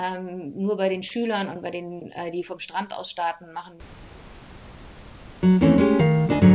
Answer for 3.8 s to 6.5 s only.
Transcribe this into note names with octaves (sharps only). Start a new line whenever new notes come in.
F#3
D#2 E3 A3 C4 C#4
G#3 C#4 G4
D#3 F5
D2 D4 D#5 G#5
G#2 D3 F#3